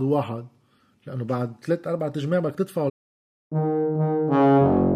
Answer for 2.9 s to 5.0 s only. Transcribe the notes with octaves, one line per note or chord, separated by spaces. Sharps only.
D#3
D#3
C#3
F#1